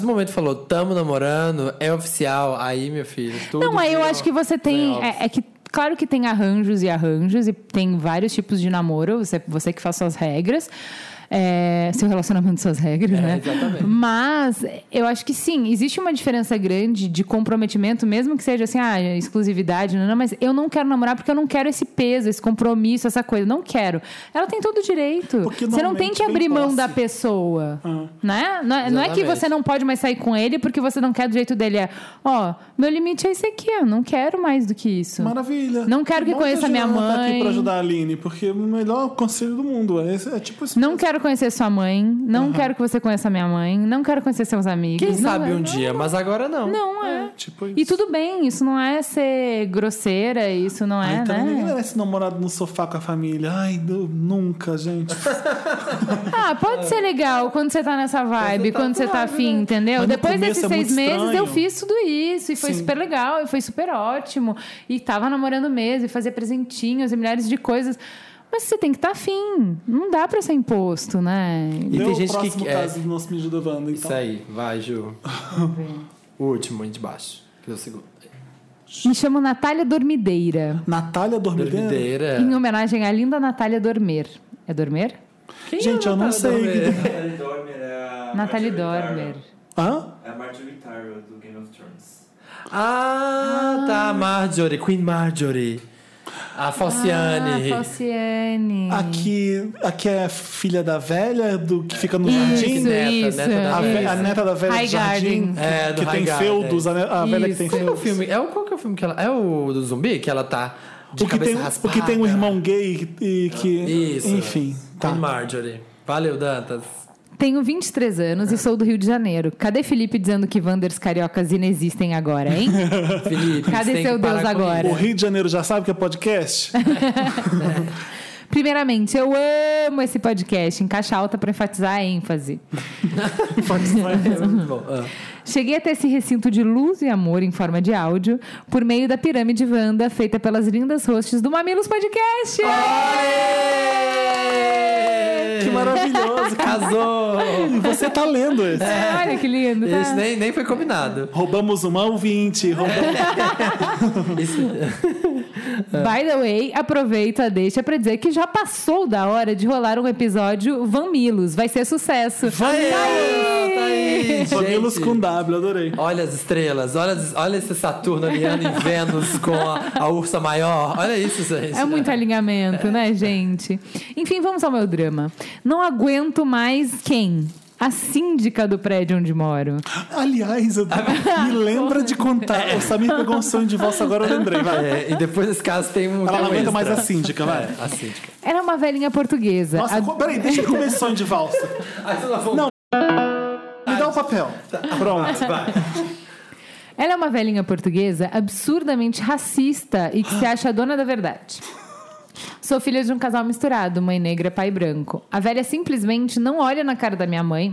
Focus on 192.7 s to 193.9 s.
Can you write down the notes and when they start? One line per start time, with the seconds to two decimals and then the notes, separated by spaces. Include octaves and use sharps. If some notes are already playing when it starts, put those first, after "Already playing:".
192.93 B3
193.01 E4
193.09 E3
193.17 B3